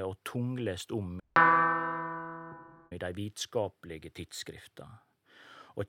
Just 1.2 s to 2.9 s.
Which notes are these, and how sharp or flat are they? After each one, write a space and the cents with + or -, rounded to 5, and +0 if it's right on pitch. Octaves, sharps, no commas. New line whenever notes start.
E3 +0 C4 -40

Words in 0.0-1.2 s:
og tunglest om